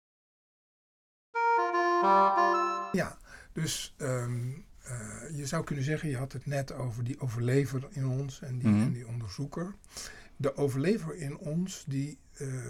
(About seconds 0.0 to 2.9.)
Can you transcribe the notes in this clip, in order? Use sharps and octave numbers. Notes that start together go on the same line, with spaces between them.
A#4
F4
F4
G3
F4
E6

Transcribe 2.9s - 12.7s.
Ja, dus ehm, eh, je zou kunnen zeggen, je had het net over die overlever in ons en die, Mhm. en die onderzoeker. De overlever in ons die eh,